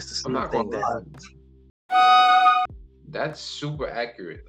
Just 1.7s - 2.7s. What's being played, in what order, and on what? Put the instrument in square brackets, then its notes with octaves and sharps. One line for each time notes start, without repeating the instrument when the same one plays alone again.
[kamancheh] F#5 D#6